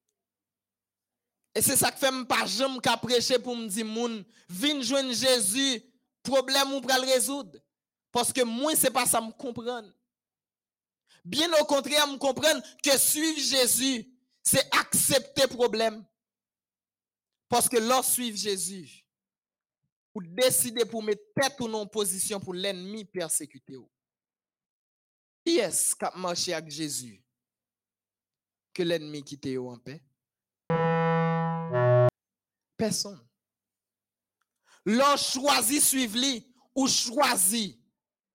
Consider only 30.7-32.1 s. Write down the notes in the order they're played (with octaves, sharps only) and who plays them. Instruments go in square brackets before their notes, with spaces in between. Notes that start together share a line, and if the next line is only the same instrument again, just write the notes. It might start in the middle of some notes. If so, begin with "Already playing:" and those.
Already playing: [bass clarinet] E3
B2